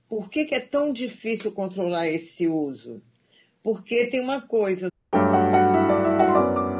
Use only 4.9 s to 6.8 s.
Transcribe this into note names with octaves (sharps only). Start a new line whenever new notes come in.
G2 F#3 A3 G4 G5
F#4 F#5
F#4 F#5
E4 E5
D4 D5
E4 E5
F#4 F#5
C6
F#2 F#3 B3 D5 D6
D6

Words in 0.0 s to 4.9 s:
por que, que é tão difícil controlar esse uso? Porque tem uma coisa